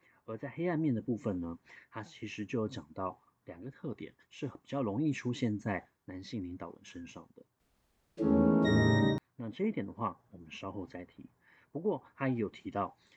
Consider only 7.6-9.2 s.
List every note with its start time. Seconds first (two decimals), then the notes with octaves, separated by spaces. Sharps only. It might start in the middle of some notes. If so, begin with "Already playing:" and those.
8.19 E2 D#3 E3 G#3 A3 C#4
8.65 A2 C#3 G3 D#4 A#6